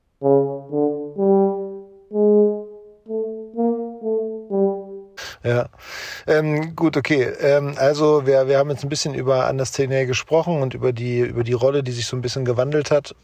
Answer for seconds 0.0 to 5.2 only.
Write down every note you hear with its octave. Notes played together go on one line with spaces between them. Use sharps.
C#3
D3
G3
G#3
A3
A#3
A3
G3